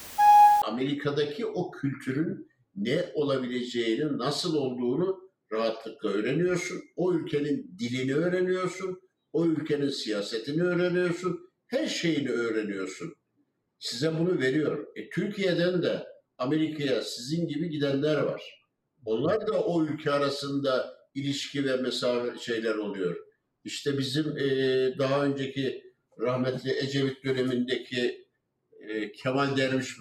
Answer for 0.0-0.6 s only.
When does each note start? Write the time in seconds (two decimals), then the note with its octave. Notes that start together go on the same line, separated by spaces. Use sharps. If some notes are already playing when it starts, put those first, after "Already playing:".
0.18 G#5